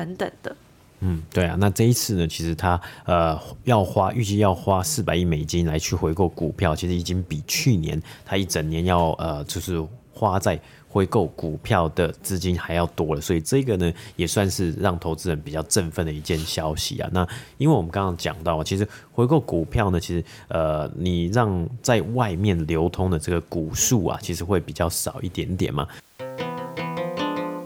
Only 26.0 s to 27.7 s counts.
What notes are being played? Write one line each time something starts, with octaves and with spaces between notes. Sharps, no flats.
C3
E3 B3
C3
E3 B3
F3
G#3 D4
F3